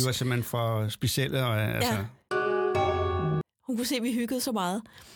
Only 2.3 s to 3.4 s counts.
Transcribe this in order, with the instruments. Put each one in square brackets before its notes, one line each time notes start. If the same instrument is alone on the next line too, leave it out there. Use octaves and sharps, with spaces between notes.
[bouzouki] G#3 [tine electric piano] F#4 D6 F#6
[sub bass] F2 [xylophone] G4 D#5 G5 [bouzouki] C#5
[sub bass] D#3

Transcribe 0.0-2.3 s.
I var simpelthen for specielle, og altså, Ja,